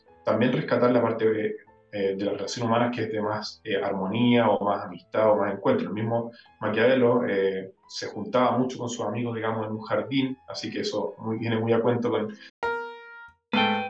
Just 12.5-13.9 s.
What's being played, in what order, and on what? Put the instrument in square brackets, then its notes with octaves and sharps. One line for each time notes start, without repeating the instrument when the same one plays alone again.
[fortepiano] A#4
[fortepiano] G#2 A3 [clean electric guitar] B4 G5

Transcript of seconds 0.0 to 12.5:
también rescatar la parte eh, de la relación humana que es de más eh, armonía o más amistad o más encuentro. El mismo Maquiavelo eh, se juntaba mucho con sus amigos, digamos, en un jardín, así que eso muy, viene muy a cuento con,